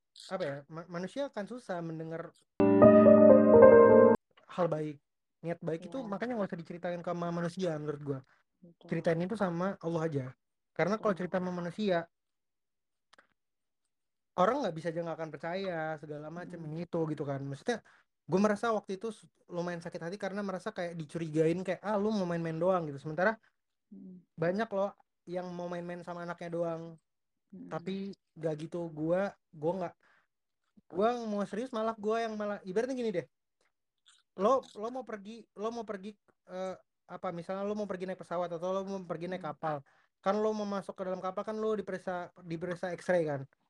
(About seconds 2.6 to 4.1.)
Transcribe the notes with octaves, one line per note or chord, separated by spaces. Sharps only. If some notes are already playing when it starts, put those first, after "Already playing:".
Already playing: A2 G3 D4
A2 D#5
D5
D4
C5
D4 A#4
C5
A#4
A#3 A4